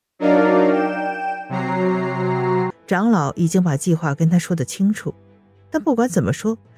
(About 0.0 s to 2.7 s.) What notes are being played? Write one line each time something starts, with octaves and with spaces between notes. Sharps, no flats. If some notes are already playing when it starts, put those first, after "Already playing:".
F#3 D4 D#4 A#4 D5 F5
G5 E7
C3 F#3 A#5 C7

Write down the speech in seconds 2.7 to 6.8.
长老已经把计划跟他说的清楚，但不管怎么说，